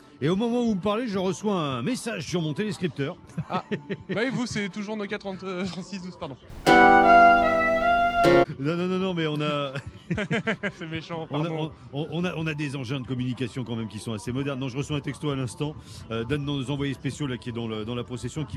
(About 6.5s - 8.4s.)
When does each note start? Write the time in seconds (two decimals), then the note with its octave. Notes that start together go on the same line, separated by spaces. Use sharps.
6.67 G3 B3 E4 G4 F#5
7.06 F5
7.45 E5
7.84 F5
8.24 C#3 F3 A#3